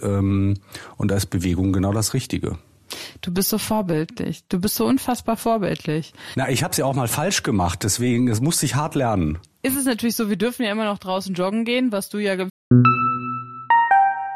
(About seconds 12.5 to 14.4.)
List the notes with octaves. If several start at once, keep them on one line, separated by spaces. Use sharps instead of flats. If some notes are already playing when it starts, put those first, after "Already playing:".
B2
E6
A#5
G5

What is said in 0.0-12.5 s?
Ähm, und da ist Bewegung genau das Richtige. Du bist so vorbildlich. Du bist so unfassbar vorbildlich. Na, ich habe sie ja auch mal falsch gemacht, deswegen, es musste ich hart lernen. Ist es natürlich so, wir dürfen ja immer noch draußen joggen gehen, was du ja,